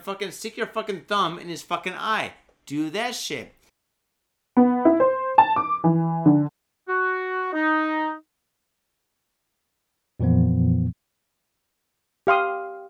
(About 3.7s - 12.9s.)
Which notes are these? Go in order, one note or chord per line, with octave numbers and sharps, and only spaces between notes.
B3
E4
C5
A5
D6
E3
D3
F#4
D#4
F2 A#2 E3 F3 B3
G4 F5 C6 D#6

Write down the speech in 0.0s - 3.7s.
fucking stick your fucking thumb in his fucking eye. Do that shit.